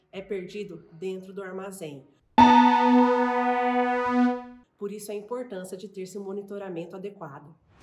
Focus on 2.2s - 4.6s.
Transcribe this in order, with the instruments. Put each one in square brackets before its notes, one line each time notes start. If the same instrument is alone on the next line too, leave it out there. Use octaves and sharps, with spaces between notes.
[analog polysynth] B3 [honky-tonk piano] A5 A#5